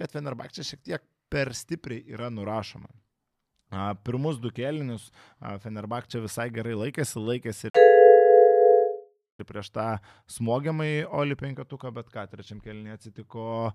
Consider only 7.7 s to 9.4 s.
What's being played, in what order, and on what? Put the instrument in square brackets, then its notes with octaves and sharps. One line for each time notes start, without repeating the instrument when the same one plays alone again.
[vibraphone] G#4 A4 B4 F5